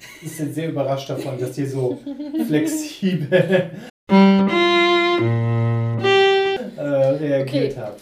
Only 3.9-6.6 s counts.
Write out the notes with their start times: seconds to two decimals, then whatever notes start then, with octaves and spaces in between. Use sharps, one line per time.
4.11 G3
4.51 F4
5.23 A#2
6.01 G4